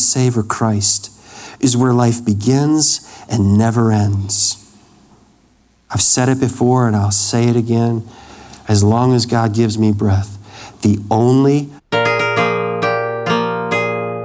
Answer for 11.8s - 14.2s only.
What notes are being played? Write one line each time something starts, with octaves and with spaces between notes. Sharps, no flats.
A#2 A#4
G#4
A#4
F3 A#3 G#4
A#2 G4
F3 A#3 F4
A#2 G#4